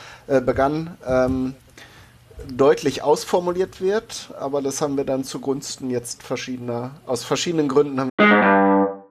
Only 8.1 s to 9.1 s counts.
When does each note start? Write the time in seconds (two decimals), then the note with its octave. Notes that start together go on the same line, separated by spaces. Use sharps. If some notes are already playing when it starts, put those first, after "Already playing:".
8.20 G#3
8.31 G#2
8.42 G2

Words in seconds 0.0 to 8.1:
äh, begann, ähm, deutlich ausformuliert wird, aber das haben wir dann zugunsten jetzt verschiedener, aus verschiedenen Gründen haben